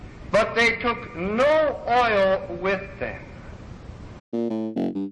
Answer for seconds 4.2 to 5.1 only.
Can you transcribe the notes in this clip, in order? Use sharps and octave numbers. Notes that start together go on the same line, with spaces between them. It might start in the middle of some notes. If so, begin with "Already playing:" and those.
A#2
A2
F#1
G2